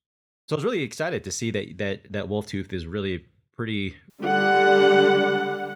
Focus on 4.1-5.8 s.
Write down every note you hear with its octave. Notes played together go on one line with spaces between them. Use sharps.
D3 G3 F#5